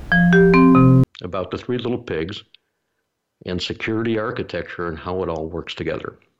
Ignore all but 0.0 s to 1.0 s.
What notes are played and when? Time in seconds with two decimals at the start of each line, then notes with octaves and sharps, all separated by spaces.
0.12 F3
0.33 G4
0.54 C4
0.75 C3